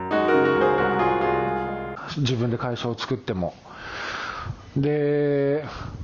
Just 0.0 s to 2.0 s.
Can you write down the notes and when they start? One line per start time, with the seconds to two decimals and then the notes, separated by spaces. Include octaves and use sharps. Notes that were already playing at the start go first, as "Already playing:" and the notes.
Already playing: F#2
0.11 G#3 D#4 F#4
0.28 F#4 A#4
0.34 C#3
0.44 F#4 A#4
0.55 C#2
0.61 G#4 C5
0.78 C2 F#4 A#4
0.99 C2 F4 G#4
1.21 C2 F4 G#4
1.45 G#3
1.67 G#3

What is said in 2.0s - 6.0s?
自分で会社を作っても。で、